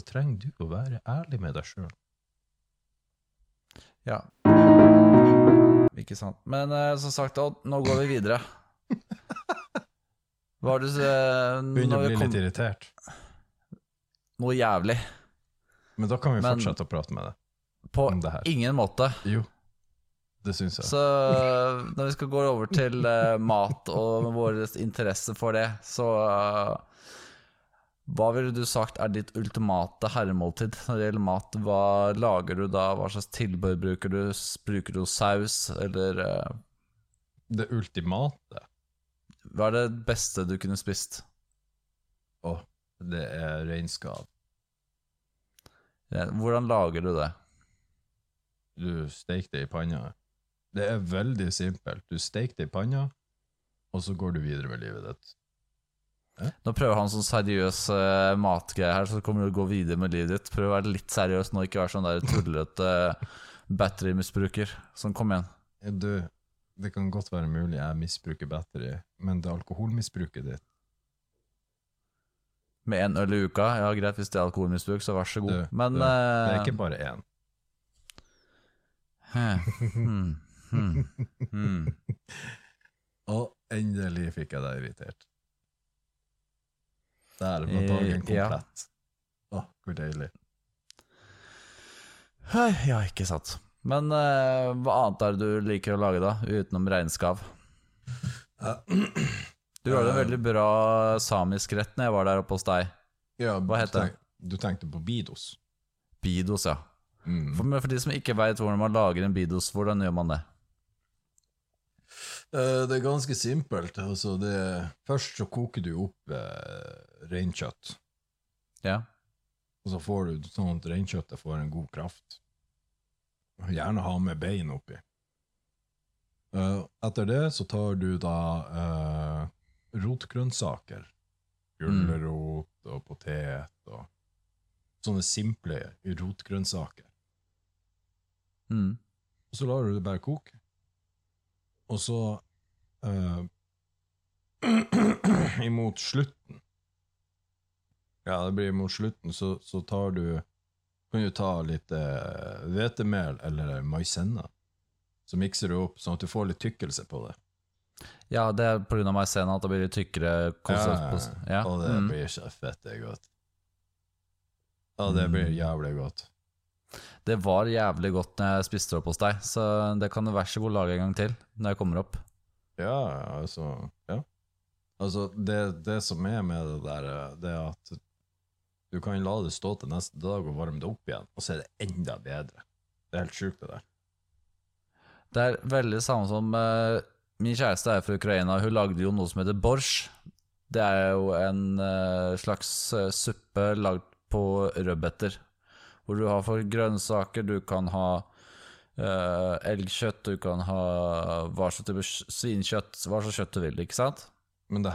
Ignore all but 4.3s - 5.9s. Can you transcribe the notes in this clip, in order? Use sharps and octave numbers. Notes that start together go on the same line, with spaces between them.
A2 E3 D#4
D#4
D#4
A2 E3 E4
B2 D#4
B2 E4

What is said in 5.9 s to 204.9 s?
ikke sant. Men uh, som sagt, Odd, nå går vi videre. Hva har du uh, Begynner å bli litt irritert. Noe jævlig. Men da kan vi Men- fortsette å prate med deg. På Om det her. ingen måte. Jo, det syns jeg. Så når vi skal gå over til uh, mat og vår interesse for det, så uh, Hva ville du sagt er ditt ultimate herremåltid når det gjelder mat? Hva lager du da? Hva slags tilbehør bruker du? Bruker du saus, eller uh... Det ultimate, Hva er det beste du kunne spist? å, det er reinskav. Hvordan lager du det? Du steker det i panna. Det er veldig simpelt. Du steker det i panna, og så går du videre med livet ditt. Nå prøver han sånn seriøs uh, matgreie her, så kommer du å gå videre med livet ditt. Prøv å være litt seriøs nå, ikke være sånn der tullete uh, batterymisbruker. Sånn, kom igjen. Du, det kan godt være mulig jeg misbruker battery, men det er alkoholmisbruket ditt Med én øl i uka, ja greit, hvis det er alkoholmisbruk, så vær så god. Du, Men du, Det er eh, ikke bare én. hmm, hmm, hmm. Og endelig fikk jeg deg irritert. Der var Eh, dagen komplett. Å, hvor deilig. Ja, ikke sant. Men uh, hva annet er det du liker å lage, da, utenom reinskav? Du lagde en veldig bra samisk rett når jeg var der oppe hos deg. Ja, Hva heter du Du tenkte på Bidos? Bidos, ja. Mm. For, for de som ikke veit hvordan man lager en bidos, hvordan gjør man det? Eh, Det er ganske simpelt. Altså det, først så koker du opp eh, reinkjøtt, Ja. og så får du sånn at reinkjøttet får en god kraft. Gjerne ha med bein oppi. Uh, etter det så tar du da uh, rotgrønnsaker. Gulrot og potet og sånne simple rotgrønnsaker. Mm. Og så lar du det bare koke. Og så uh, Imot slutten Ja, det blir imot slutten, så, så tar du kan du ta litt eh, eller maisenna. Så mikser du opp sånn at du får litt tykkelse på det. Ja, det er pga. maisena at det blir litt tykkere konsistens. Ja. Og det mm. blir så fette godt. Ja, det blir jævlig godt. Det var jævlig godt når jeg spiste det opp hos deg, så det kan du vær så god lage en gang til når jeg kommer opp. Ja, altså Ja. Altså, det, det som er med det der, eh, det er at du kan la det stå til neste dag og varme det opp igjen, og så er det enda bedre. Det er helt sjukt, det der. Det er veldig samme som uh, Min kjæreste er fra Ukraina, hun lagde jo noe som heter borsj. Det er jo en uh, slags uh, suppe lagd på rødbeter. Hvor du har for grønnsaker, du kan ha elgkjøtt, du kan ha hva slags type svinkjøtt, hva slags kjøtt du vil, ikke sant? Men det